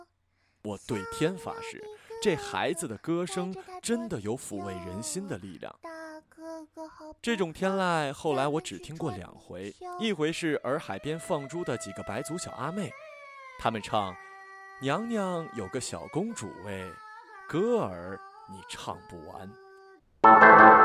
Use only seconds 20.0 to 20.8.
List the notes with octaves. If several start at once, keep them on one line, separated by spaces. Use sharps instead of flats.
A2 A4
E3 A3 C5
A2 A4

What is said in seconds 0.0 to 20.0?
我对天发誓，这孩子的歌声真的有抚慰人心的力量。这种天籁，后来我只听过两回，一回是洱海边放猪的几个白族小阿妹，他们唱。娘娘有个小公主喂，歌儿你唱不完，